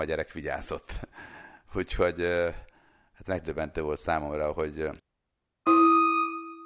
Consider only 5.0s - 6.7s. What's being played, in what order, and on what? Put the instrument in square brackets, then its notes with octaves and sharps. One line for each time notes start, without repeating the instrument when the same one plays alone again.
[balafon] E4 [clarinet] D#6